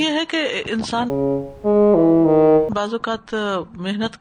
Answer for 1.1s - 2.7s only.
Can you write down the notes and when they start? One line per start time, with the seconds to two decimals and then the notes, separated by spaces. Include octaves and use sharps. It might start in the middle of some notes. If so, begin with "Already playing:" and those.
Already playing: C#3
1.64 G#3
1.95 E3
2.25 D#3